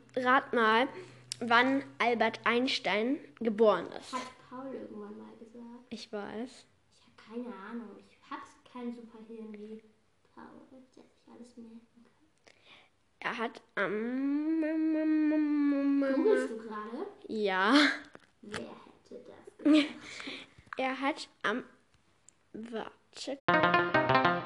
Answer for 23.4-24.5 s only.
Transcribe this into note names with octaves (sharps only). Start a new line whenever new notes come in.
F3
D#4
F3
F4
F3
C3 D#4
C3
C4
F3